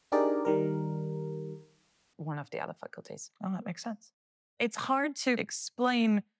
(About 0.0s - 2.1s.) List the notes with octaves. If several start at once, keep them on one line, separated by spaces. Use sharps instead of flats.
D4 D#4 G4 G#4 A#4 D5
D#3 G3 A#4